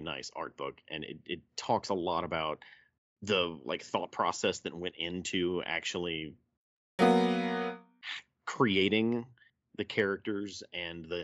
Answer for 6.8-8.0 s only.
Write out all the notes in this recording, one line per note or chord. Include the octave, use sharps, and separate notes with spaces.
F#3 A#3 B3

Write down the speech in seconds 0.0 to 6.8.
nice art book, and it it talks a lot about the like thought process that went into actually